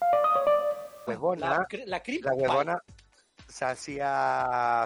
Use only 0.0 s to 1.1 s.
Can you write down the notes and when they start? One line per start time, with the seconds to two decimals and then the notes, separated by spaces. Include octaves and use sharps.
0.02 F5
0.13 D5
0.24 D#6
0.36 C#5
0.47 D5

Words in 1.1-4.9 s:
Cam, huevona- la, la huevona se hacía,